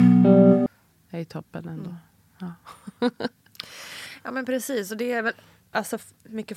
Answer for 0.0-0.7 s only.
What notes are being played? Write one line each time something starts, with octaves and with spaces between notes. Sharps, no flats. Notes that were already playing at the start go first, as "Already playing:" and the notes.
Already playing: B1 B3
G3